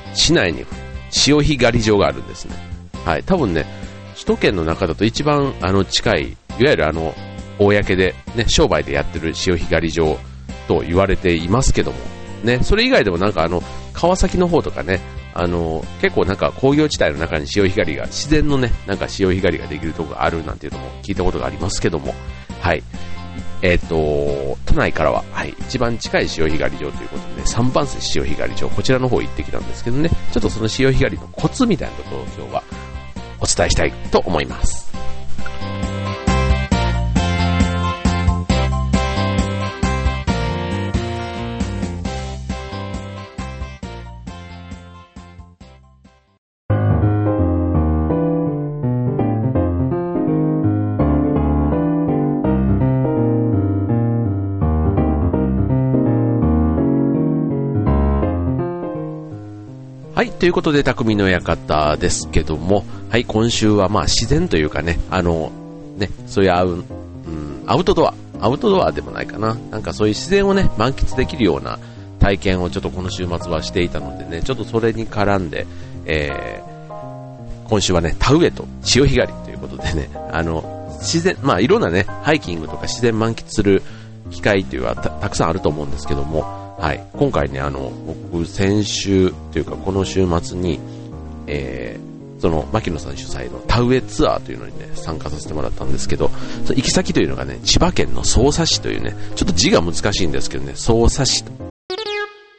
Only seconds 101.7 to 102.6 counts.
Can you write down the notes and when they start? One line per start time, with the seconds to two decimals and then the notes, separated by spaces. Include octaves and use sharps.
101.90 F#4
101.98 A4
102.06 G#4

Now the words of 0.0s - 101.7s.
市内に潮干狩り場があるんですね。はい、多分ね、首都圏の中だと一番あの近い、いわゆるあの、公で、ね、商売でやってる潮干狩り場と言われていますけども、ね、それ以外でもなんかあの、川崎の方とかね、あの、結構なんか工業地帯の中に潮干狩りが、自然のね、なんか潮干狩りができるところがあるなんていうのも聞いたことがありますけども、はい。えっ、と、都内からは、はい、一番近い潮干狩り場ということでね、3番線潮干狩り場、こちらの方行ってきたんですけどね、ちょっとその潮干狩りのコツみたいなことを今日は お伝えしたいと思います。ということで、匠の館ですけども、はい、今週はまあ自然というかね、あの、ね、そういうアウ,、うん、アウトドア、アウトドアでもないかな、なんかそういう自然をね、満喫できるような体験をちょっとこの週末はしていたのでね、ちょっとそれに絡んで、えー、今週はね、田植えと潮干狩りということでね、あの、自然、まあいろんなね、ハイキングとか自然満喫する機会というのはたたくさんあると思うんですけども、はい、今回ね、あの、僕、先週というか、この週末に、えー、その、牧野さん主催の田植えツアーというのにね、参加させてもらったんですけど、その行き先というのがね、千葉県の匝瑳市というね、ちょっと字が難しいんですけどね、匝瑳市と